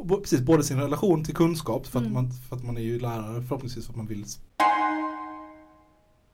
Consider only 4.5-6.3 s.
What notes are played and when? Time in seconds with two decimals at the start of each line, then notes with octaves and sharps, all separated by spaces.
4.60 D#4 F#5 G#5 C6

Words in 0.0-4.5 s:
precis. Både sin relation till kunskap för att, Mm. man, för att man är ju lärare förhoppningsvis för att man vill